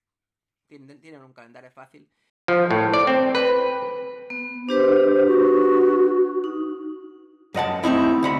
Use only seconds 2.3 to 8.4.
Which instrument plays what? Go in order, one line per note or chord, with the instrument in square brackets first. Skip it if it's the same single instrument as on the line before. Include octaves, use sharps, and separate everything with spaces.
[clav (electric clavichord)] F3
A2
D5
C4
B4
[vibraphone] B3
[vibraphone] D4 G4 B4 [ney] C5
[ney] F#4
[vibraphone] D#4
[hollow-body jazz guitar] F#2 D#5 F#5 A5
A3 C4 D#4 E4
D2 F#5 B5